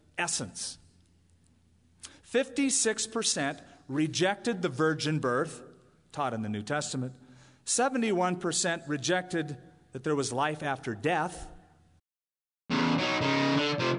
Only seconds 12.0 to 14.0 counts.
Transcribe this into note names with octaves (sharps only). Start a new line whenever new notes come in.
E2 C#3
F#3 D#4
C#3 D#4
D3
C3 F3